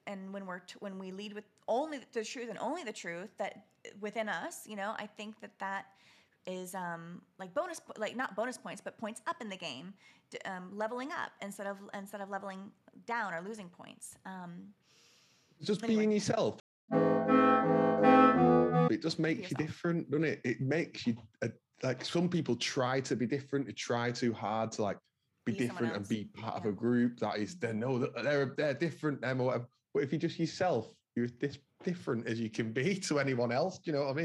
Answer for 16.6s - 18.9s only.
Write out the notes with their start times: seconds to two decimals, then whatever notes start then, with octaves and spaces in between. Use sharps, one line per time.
16.89 G#2 E3 A3 C4
17.25 G#2 E3 A3 C4
17.62 G#2 E3 A3 C4
17.98 G#2 E3 A3 C4
18.34 F2 E3 B3
18.71 E3 B3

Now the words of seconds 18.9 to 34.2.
It just makes you different, doesn't it? It makes you uh, like some people try to be different. They try too hard to like be, Be different and be part of a group that is they know that they're they're different them or whatever. But if you're just yourself, you're this different as you can be to anyone else. Do you know what I mean?